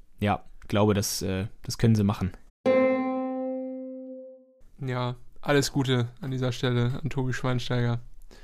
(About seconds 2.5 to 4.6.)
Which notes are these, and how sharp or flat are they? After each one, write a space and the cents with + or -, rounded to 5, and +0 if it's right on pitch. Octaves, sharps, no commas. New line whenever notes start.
C4 -10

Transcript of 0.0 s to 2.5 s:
ja, glaube, das, äh, das können sie machen.